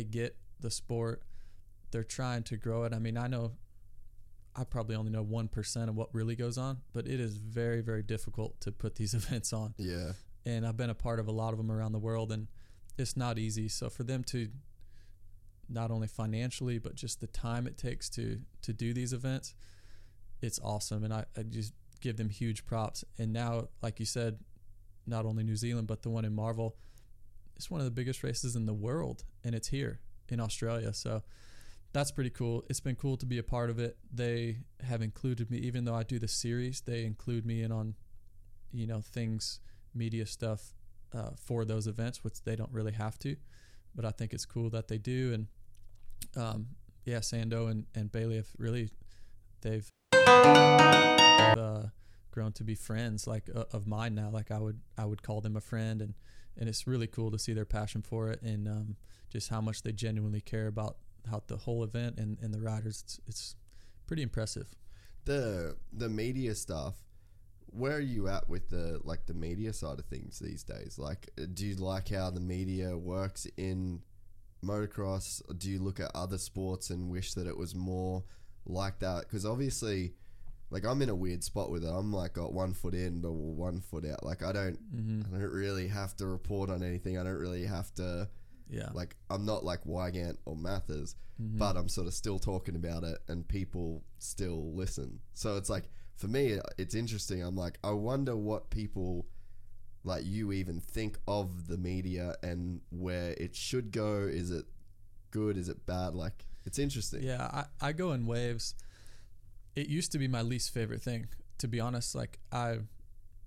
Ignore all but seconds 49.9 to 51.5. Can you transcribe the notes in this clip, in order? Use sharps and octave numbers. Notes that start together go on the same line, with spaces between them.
C5
B3
D3
F#5
D#4
F#5
A#5
A2